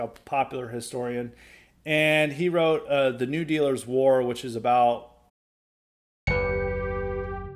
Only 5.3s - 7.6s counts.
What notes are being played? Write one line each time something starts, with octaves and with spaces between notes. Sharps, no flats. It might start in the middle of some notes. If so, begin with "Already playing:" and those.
F#1 D#2 G4 B4 C#7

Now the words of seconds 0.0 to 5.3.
a popular historian. And he wrote uh, The New Dealer's War, which is about